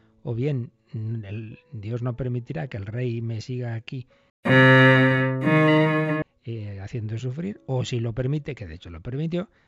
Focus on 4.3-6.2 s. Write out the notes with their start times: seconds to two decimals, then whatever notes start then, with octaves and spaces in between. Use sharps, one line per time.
4.47 C3
5.42 D#3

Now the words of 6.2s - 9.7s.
eh, haciendo sufrir, o si lo permite, que de hecho lo permitió,